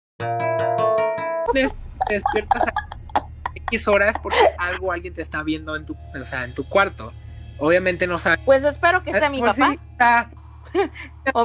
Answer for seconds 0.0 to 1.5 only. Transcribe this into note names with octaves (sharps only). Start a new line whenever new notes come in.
A#2
E4
A#2
A3
A#4
E4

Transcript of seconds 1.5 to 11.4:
despiertas a X horas porque algo alguien te está viendo en tu, o sea, en tu cuarto. Obviamente no sabes. Pues espero que sea mi pues papá. o